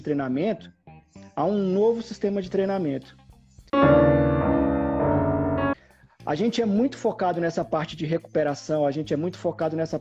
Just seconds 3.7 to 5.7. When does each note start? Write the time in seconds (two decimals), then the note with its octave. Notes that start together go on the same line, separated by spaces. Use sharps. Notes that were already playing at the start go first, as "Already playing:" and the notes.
3.73 C#4
3.82 D#2 C#3 E3 D4
4.41 C#2 C#3 E3
4.99 F#1 F#2 D3
5.58 C#4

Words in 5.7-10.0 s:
A gente é muito focado nessa parte de recuperação, a gente é muito focado nessa